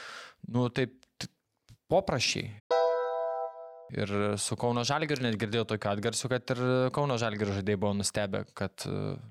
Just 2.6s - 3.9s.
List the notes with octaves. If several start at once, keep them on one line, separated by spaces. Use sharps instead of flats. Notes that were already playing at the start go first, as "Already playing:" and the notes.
B4 E5 G5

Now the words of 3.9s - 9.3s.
Ir su Kauno Žalgeriu net girdėjau tokių atgarsių, kad ir Kauno Žalgeriu žaidėjai buvo nustebę, kad e,